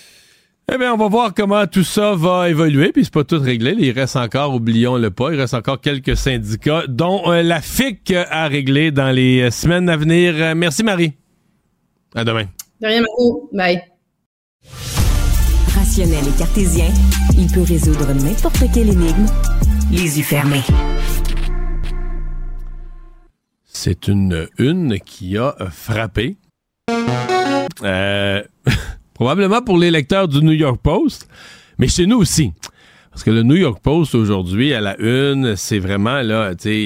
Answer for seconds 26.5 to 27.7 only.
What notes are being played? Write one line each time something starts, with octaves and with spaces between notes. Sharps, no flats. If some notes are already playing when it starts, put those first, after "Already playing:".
A#3
B2
F#4
C#4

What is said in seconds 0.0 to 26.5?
Eh bien, on va voir comment tout ça va évoluer, puis c'est pas tout réglé. Il reste encore, oublions le pas, il reste encore quelques syndicats, dont euh, la FIC à régler dans les semaines à venir. Euh, merci Marie. À demain. De rien, Marie. Bye. Rationnel et cartésien, il peut résoudre n'importe quelle énigme, les yeux fermés. C'est une une qui a frappé.